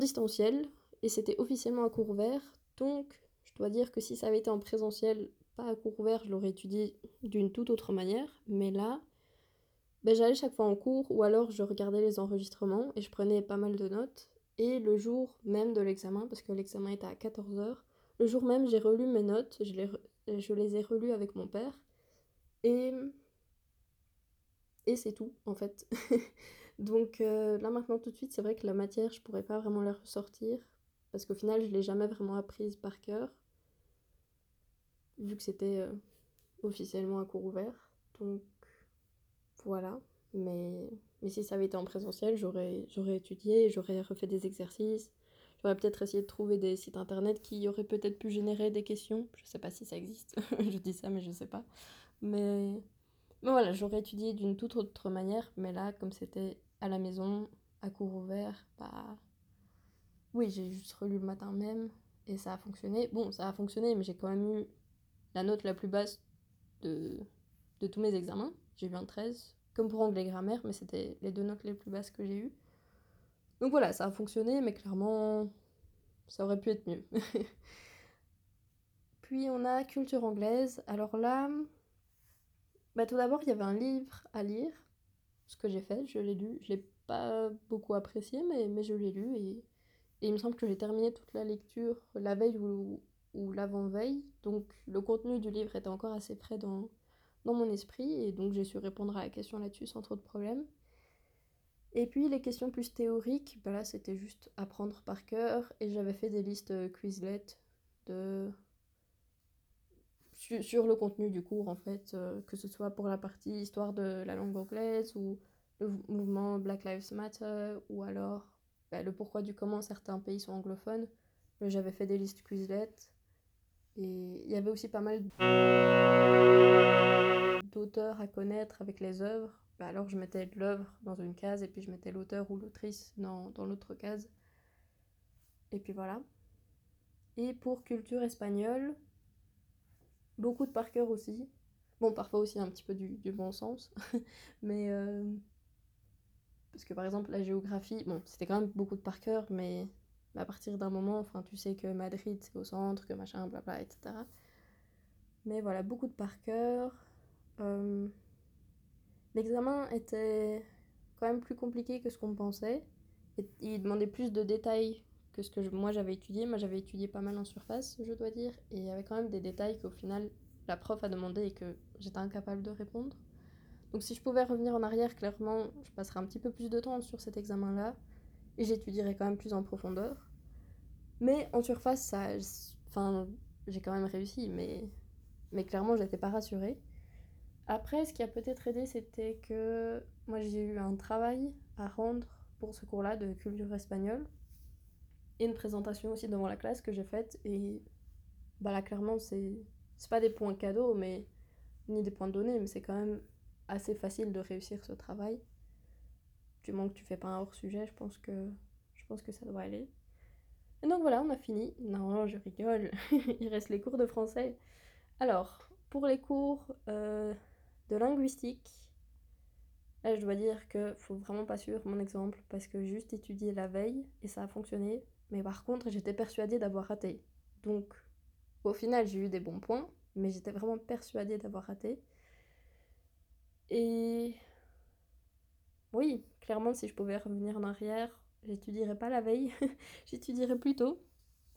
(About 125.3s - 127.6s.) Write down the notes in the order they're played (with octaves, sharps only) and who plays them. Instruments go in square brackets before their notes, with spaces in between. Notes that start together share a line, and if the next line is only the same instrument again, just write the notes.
[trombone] B2 [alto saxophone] F#3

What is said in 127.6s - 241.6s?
d'auteurs à connaître avec les œuvres bah, alors je mettais l'œuvre dans une case et puis je mettais l'auteur ou l'autrice dans, l'autre case. Et puis voilà. Et pour culture espagnole, beaucoup de par cœur aussi. Bon, parfois aussi un petit peu du, du bon sens. mais. Euh, parce que par exemple, la géographie, bon, c'était quand même beaucoup de par cœur, mais à partir d'un moment, enfin, tu sais que Madrid c'est au centre, que machin, blabla, etc. Mais voilà, beaucoup de par cœur. Euh, L'examen était quand même plus compliqué que ce qu'on pensait. Et il demandait plus de détails que ce que moi j'avais étudié. Moi j'avais étudié pas mal en surface, je dois dire. Et il y avait quand même des détails qu'au final la prof a demandé et que j'étais incapable de répondre. Donc si je pouvais revenir en arrière, clairement, je passerais un petit peu plus de temps sur cet examen-là. Et j'étudierais quand même plus en profondeur. Mais en surface, ça, enfin, j'ai quand même réussi, mais, mais clairement, j'étais pas rassurée. Après, ce qui a peut-être aidé, c'était que moi j'ai eu un travail à rendre pour ce cours-là de culture espagnole et une présentation aussi devant la classe que j'ai faite. Et bah là, clairement, c'est pas des points cadeaux, mais ni des points donnés, mais c'est quand même assez facile de réussir ce travail. Du moment que tu fais pas un hors sujet, je pense que je pense que ça doit aller. Et donc voilà, on a fini. Non, je rigole. Il reste les cours de français. Alors, pour les cours, euh, de linguistique, là je dois dire que faut vraiment pas suivre mon exemple parce que juste étudié la veille et ça a fonctionné. Mais par contre, j'étais persuadée d'avoir raté. Donc, au final, j'ai eu des bons points, mais j'étais vraiment persuadée d'avoir raté. Et oui, clairement, si je pouvais revenir en arrière, j'étudierais pas la veille, j'étudierais plus tôt.